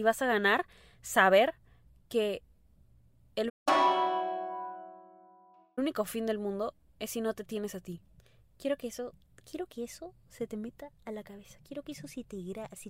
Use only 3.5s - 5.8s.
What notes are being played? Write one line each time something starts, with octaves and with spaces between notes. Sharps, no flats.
F#3 G3 E4 F#4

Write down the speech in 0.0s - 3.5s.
vas a ganar saber que el